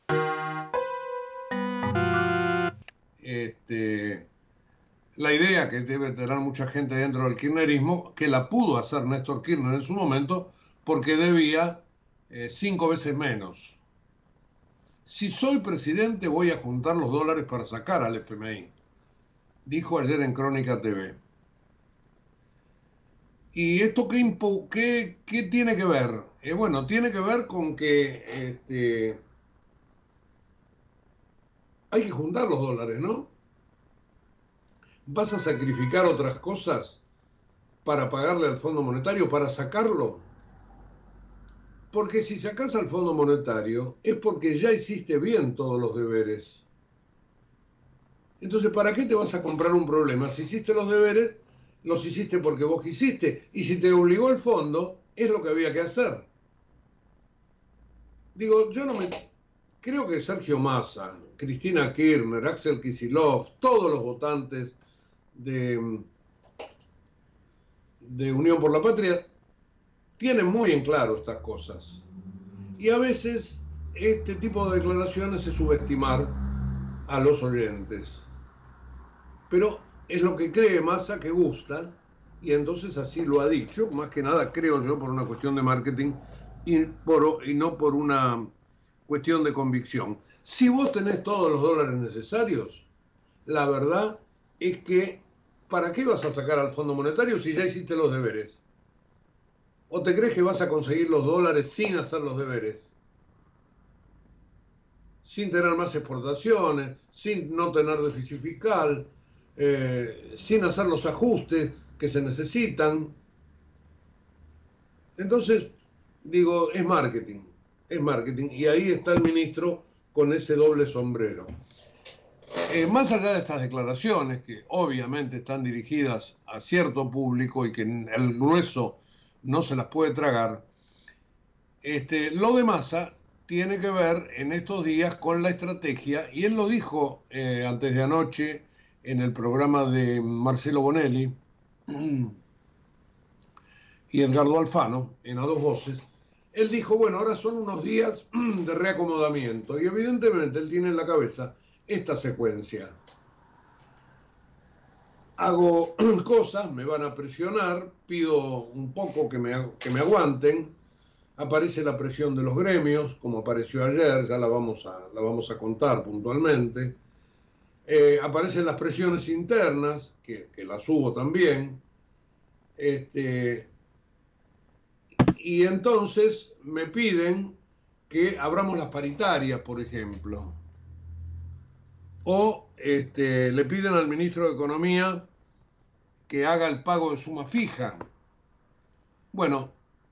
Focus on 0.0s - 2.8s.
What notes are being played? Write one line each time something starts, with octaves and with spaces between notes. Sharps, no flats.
D#3 F#4 A#4
B4 C5
G3 B3 A#6
G2 B2 G#3
F3 F4 F#4
D6 F6 F#6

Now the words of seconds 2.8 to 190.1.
este, la idea que debe tener mucha gente dentro del kirchnerismo, que la pudo hacer Néstor Kirchner en su momento porque debía eh, cinco veces menos. Si soy presidente voy a juntar los dólares para sacar al FMI, dijo ayer en Crónica TV. ¿Y esto qué, qué, qué tiene que ver? Eh, bueno, tiene que ver con que este, hay que juntar los dólares, ¿no? ¿Vas a sacrificar otras cosas para pagarle al Fondo Monetario, para sacarlo? Porque si sacas al Fondo Monetario es porque ya hiciste bien todos los deberes. Entonces, ¿para qué te vas a comprar un problema? Si hiciste los deberes, los hiciste porque vos quisiste. Y si te obligó el fondo, es lo que había que hacer. Digo, yo no me... Creo que Sergio Massa, Cristina Kirchner, Axel Kisilov, todos los votantes de, de Unión por la Patria tienen muy en claro estas cosas. Y a veces este tipo de declaraciones es subestimar a los oyentes. Pero es lo que cree Massa que gusta, y entonces así lo ha dicho, más que nada creo yo por una cuestión de marketing y, y no por una cuestión de convicción. Si vos tenés todos los dólares necesarios, la verdad es que ¿para qué vas a sacar al Fondo Monetario si ya hiciste los deberes? ¿O te crees que vas a conseguir los dólares sin hacer los deberes? Sin tener más exportaciones, sin no tener déficit fiscal, eh, sin hacer los ajustes que se necesitan. Entonces, digo, es marketing, es marketing. Y ahí está el ministro con ese doble sombrero. Eh, más allá de estas declaraciones, que obviamente están dirigidas a cierto público y que el grueso no se las puede tragar, este, lo de Massa tiene que ver en estos días con la estrategia, y él lo dijo eh, antes de anoche en el programa de Marcelo Bonelli y Edgardo Alfano, en A Dos Voces, él dijo, bueno, ahora son unos días de reacomodamiento y evidentemente él tiene en la cabeza esta secuencia. Hago cosas, me van a presionar, pido un poco que me, que me aguanten, aparece la presión de los gremios, como apareció ayer, ya la vamos a, la vamos a contar puntualmente, eh, aparecen las presiones internas, que, las hubo también, este, y entonces me piden que abramos las paritarias, por ejemplo, o este, le piden al ministro de Economía que haga el pago de suma fija. Bueno,